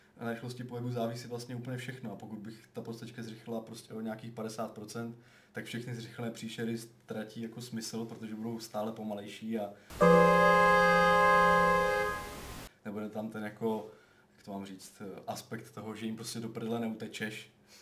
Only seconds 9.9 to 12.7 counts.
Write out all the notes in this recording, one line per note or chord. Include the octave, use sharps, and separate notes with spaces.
F3 G#4 B4 C5 D5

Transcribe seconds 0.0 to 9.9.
na rychlosti pohybu závisí vlastně úplně všechno. A pokud bych ta postačka zrychlila prostě o nějakých 50%, tak všechny zrychlené příšery ztratí jako smysl, protože budou stále pomalejší a